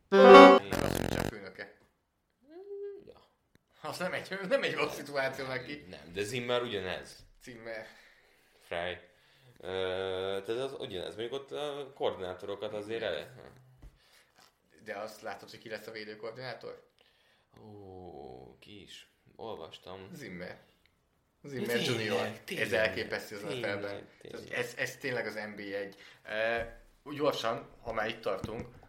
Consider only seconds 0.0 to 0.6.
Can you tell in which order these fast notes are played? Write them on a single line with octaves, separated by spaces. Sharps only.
G3 C5 B3 G4 C#4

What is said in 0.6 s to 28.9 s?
hát meg azt, hogy csak főnöke. Ja. Az nem egy, nem egy rossz szituáció neki. Nem, de Zimmer ugyanez. Címmel. Fry. Tehát az ugyanez, mondjuk ott a koordinátorokat azért ele... De azt látod, hogy ki lesz a védőkoordinátor? Ó, ki is. Olvastam. Zimmer. Zimmer Tényleg, Junior. tényleg, ez elképesztő az tényleg, tényleg. Ez, ez tényleg az NB1. E, gyorsan, ha már itt tartunk,